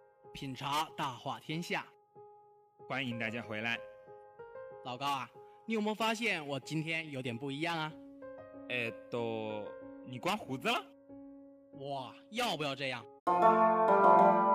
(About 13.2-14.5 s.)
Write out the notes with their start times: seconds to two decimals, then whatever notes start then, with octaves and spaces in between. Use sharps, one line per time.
13.27 F3
13.42 A3
13.88 G3
14.04 F3
14.19 G3